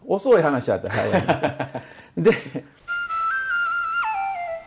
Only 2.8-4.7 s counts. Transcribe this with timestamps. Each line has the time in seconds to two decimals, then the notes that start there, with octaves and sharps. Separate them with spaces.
2.88 F6
3.09 E6
3.31 G6
3.51 F6
3.66 E6
3.72 F6
3.84 E6
3.93 F6
4.03 A5
4.14 G5
4.35 F5
4.47 E5